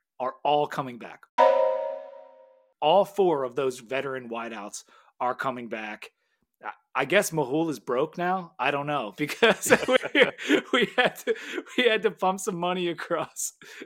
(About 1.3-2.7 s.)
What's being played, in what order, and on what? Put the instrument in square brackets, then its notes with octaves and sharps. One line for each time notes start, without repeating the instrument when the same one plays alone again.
[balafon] C5 C#5 D#5 F#5 A#5 B5